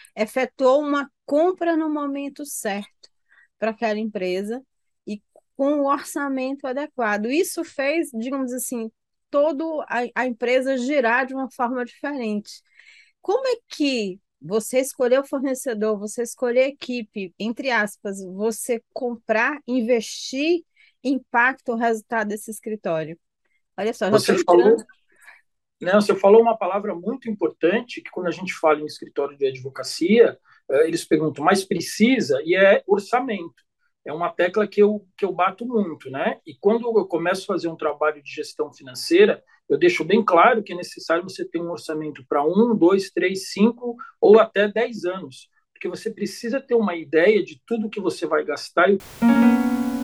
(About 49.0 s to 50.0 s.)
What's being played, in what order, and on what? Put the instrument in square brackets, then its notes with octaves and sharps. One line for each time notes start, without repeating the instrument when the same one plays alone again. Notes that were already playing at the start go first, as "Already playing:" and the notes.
[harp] A#3
C#4
A#3
B3